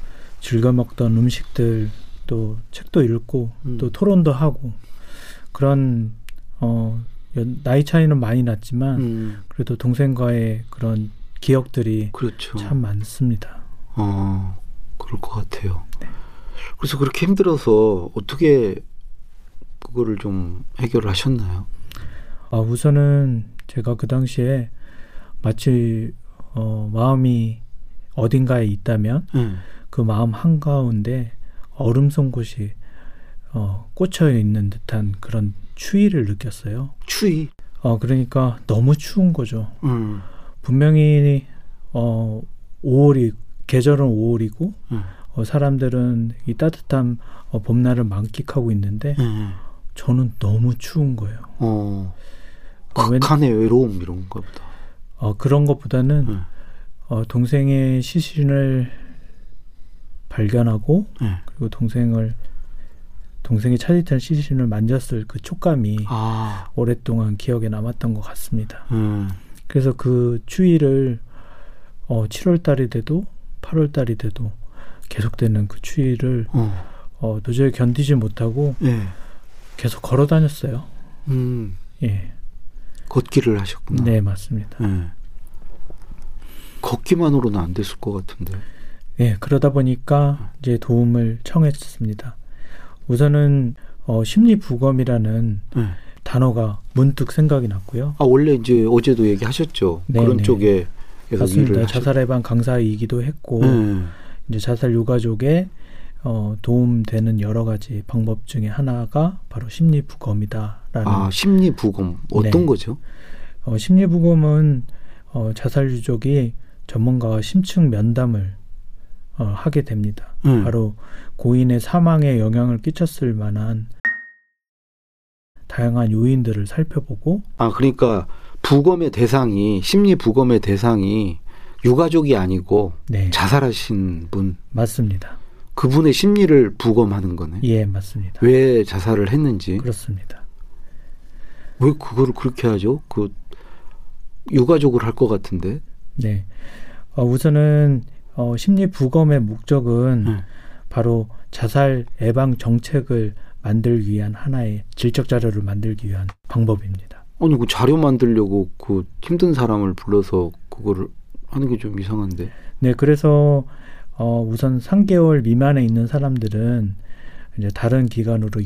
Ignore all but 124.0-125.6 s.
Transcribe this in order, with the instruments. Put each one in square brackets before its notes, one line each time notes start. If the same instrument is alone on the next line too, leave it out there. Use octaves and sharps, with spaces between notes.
[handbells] A#6